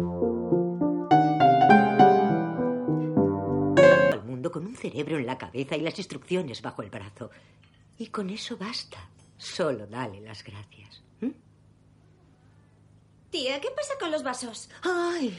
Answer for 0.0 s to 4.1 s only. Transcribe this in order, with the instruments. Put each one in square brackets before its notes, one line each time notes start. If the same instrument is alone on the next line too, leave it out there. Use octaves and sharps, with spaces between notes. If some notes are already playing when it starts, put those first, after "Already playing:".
Already playing: [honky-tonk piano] F2
A#3
F3
D4
[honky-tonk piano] D#3 [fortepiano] F#5
[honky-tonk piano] C3 [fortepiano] F5
[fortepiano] F#5
[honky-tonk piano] G#3 [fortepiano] G5
[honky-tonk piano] G3 [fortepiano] F#5
[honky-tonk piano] E3
B3
D#3
G2
G1
[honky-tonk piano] F3 [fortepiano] C#5
[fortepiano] C5
C#5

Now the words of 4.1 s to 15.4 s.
al mundo con un cerebro en la cabeza y las instrucciones bajo el brazo. Y con eso basta. Solo dale las gracias. ¿Mm? Tía, ¿qué pasa con los vasos? Ay,